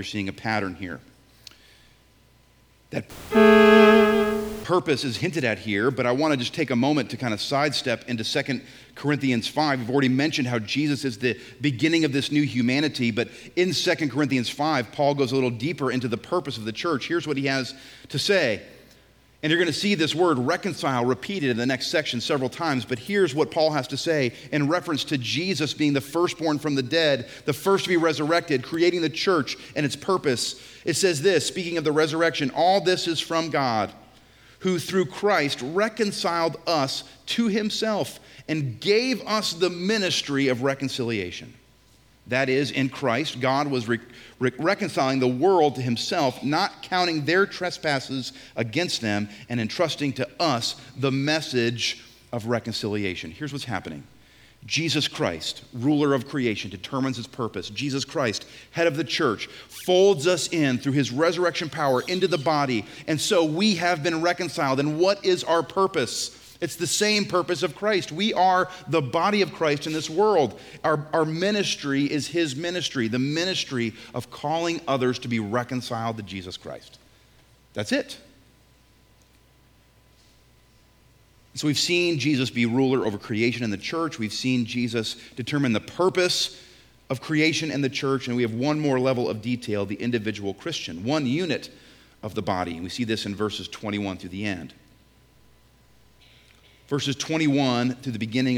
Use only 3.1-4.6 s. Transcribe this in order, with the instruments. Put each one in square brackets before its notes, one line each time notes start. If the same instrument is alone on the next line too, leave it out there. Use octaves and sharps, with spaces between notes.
[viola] A3 G#4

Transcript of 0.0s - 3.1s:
you're seeing a pattern here. That